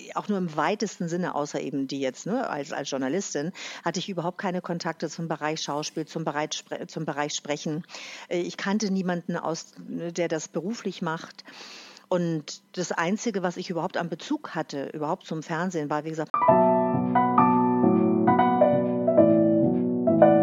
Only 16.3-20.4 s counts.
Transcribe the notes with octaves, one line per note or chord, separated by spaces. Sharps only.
D6
B5
B2 F#3 E5 A5
B2 F#3
F#5 B5
B2 F#3 A5 D6
A2 F#3
B2 F#3 F#5 B5
F#5 B5
D5
B2 F#3
E5
A2 E3 D5
B2 F#3
A2 E3 E5
D5 F#5